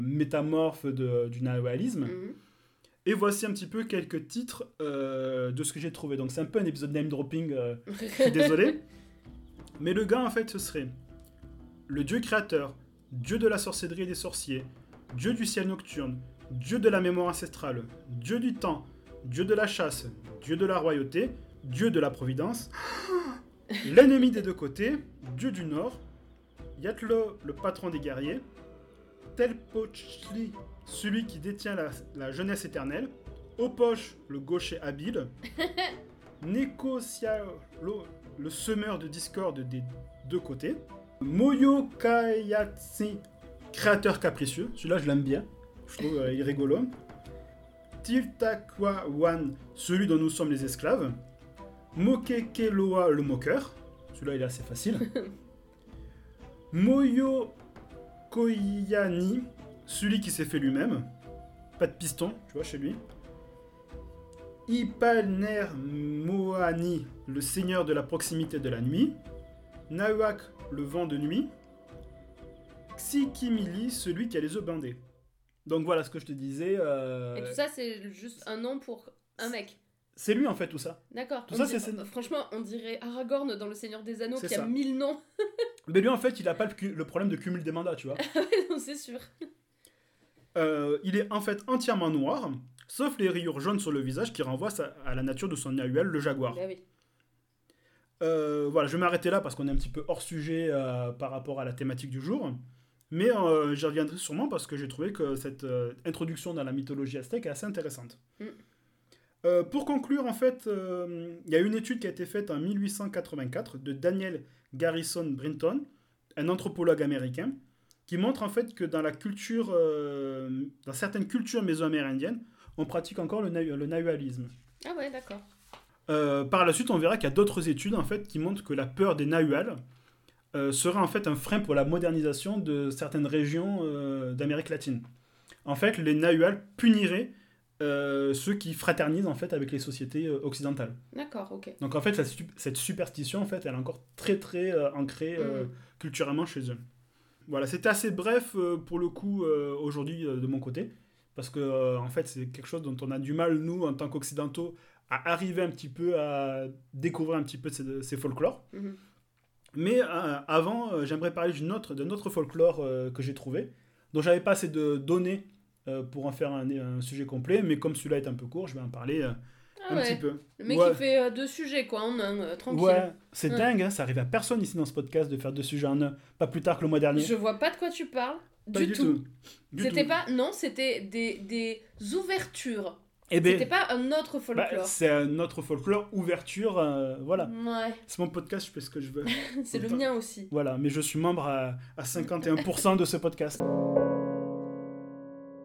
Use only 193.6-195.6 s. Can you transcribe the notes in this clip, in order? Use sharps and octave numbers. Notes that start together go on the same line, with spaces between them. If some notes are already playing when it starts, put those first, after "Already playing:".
Already playing: C#3 F3 A3 B4 C#5
C5 D5
B4 C#5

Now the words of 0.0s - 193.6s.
métamorphe de- du nahualisme. Mhm. Et voici un petit peu quelques titres euh, de ce que j'ai trouvé. Donc c'est un peu un épisode name dropping, je suis désolé. Mais le gars, en fait, ce serait le dieu créateur, dieu de la sorcellerie et des sorciers, dieu du ciel nocturne, dieu de la mémoire ancestrale, dieu du temps, dieu de la chasse, dieu de la royauté, dieu de la providence, l'ennemi des deux côtés, dieu du nord, Yatlo, le patron des guerriers, Telpochli, celui qui détient la, la jeunesse éternelle, Opoche, le gaucher habile, Nekosialo, le semeur de discorde des deux côtés, Moyo Kayatsi, créateur capricieux, celui-là je l'aime bien, je trouve euh, il est rigolo, Tiltakwawan, celui dont nous sommes les esclaves, Mokekeloa, le moqueur, celui-là il est assez facile, Moyo Koyani, celui qui s'est fait lui-même, pas de piston, tu vois, chez lui. Ipalner Moani, le seigneur de la proximité de la nuit. Nawak, le vent de nuit. Xikimili, celui qui a les œufs bandés. Donc voilà ce que je te disais. euh, Et tout ça, c'est juste un nom pour un mec. C'est lui en fait tout ça. D'accord. Tout On ça, dirait- c'est- Franchement, on dirait Aragorn dans Le Seigneur des Anneaux C'est qui a mille noms. Mais lui en fait il a pas le, problème de cumul des mandats, tu vois. non, c'est sûr. Euh, il est en fait entièrement noir, sauf les rayures jaunes sur le visage qui renvoient à la nature de son Nahuel, le jaguar. Bah oui. Euh, voilà, je vais m'arrêter là parce qu'on est un petit peu hors sujet euh, par rapport à la thématique du jour. Mais euh, j'y reviendrai sûrement parce que j'ai trouvé que cette introduction dans la mythologie aztèque est assez intéressante. Mm. Pour conclure, en fait, il y a une étude qui a été faite en 1884 de Daniel Garrison Brinton, un anthropologue américain, qui montre en fait que dans la culture, dans certaines cultures méso-amérindiennes, on pratique encore le, nahu- le nahualisme. Ah ouais, d'accord. Euh, par la suite, on verra qu'il y a d'autres études en fait qui montrent que la peur des Nahuals euh, serait en fait un frein pour la modernisation de certaines régions euh, d'Amérique latine. En fait, les Nahuals puniraient euh, ceux qui fraternisent en fait avec les sociétés occidentales. D'accord, ok. Donc en fait, la cette superstition en fait, elle est encore très très ancrée Mm. culturellement chez eux. Voilà, c'était assez bref pour le coup aujourd'hui de mon côté parce que euh, en fait c'est quelque chose dont on a du mal nous en tant qu'occidentaux à arriver un petit peu à découvrir un petit peu ces, ces folklores. Mhm. Mais euh, avant, euh, j'aimerais parler autre, d'un autre folklore euh, que j'ai trouvé, dont j'avais pas assez de données pour en faire un, un sujet complet, mais comme celui-là est un peu court, je vais en parler Ah un ouais. petit peu. Le mec Ouais. il fait deux sujets quoi en un, tranquille. Ouais, c'est Ouais. dingue, hein, ça arrive à personne ici dans ce podcast de faire deux sujets en un, pas plus tard que le mois dernier. Je vois pas de quoi tu parles. Pas Du, tout. Du C'était pas. Non, c'était des, des ouvertures. Eh ben, C'était pas un autre bah, folklore. c'est un autre folklore, ouverture, euh, voilà. ouais, C'est mon podcast, je fais ce que je veux. c'est le mien aussi. Voilà, mais je suis membre à, à 51% de ce podcast.